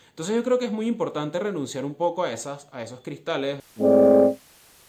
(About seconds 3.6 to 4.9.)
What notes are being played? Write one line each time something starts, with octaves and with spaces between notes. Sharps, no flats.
A2 G#3 C4 G#4 D5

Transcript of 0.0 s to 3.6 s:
Entonces yo creo que es muy importante renunciar un poco a, esas, a esos cristales,